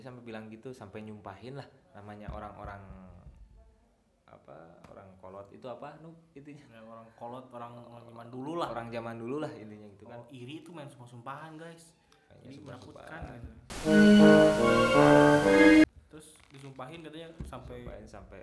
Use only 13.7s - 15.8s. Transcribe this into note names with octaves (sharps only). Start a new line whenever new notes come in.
D#3 G#3 F#6
D#3
A#2 C5 C#6 F6
D3 G6
G2 D#4 G#6 C7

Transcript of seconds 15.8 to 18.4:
Terus disumpahin katanya sampai sampai sampai